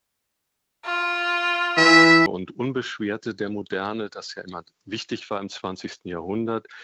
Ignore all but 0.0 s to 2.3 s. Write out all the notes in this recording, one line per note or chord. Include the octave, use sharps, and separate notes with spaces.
F4
E3 E5